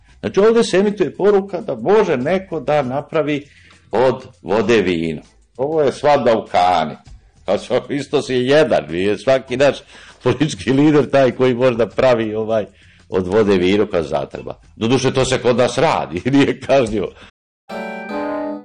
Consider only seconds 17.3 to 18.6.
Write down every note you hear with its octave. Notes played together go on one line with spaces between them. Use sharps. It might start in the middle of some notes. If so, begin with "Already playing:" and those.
F#3 G3 A3 G5
G#3 B3 D4 D#6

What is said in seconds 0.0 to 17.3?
Znači ovdje se emituje poruka da može neko da napravi od vode vino. Ovo je svadba u kani. Kao što isto si jedan, nije svaki naš politički lider taj koji možda pravi ovaj od vode vino kad zatreba. Doduše to se kod nas radi, nije kažnjivo.